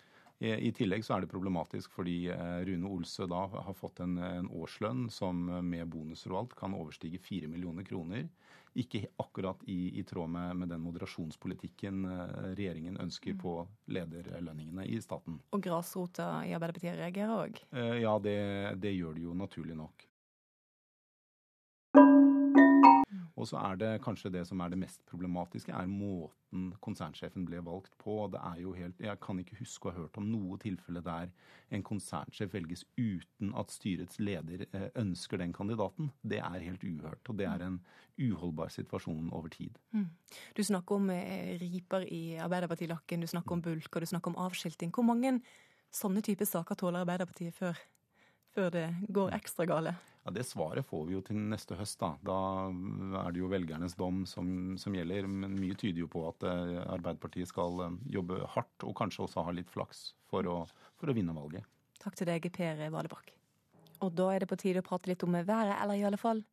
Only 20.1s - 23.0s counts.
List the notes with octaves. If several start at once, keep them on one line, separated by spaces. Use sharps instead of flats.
C#4 D#4 D5 B5
C#4 F4 E5
G5 A#5 B5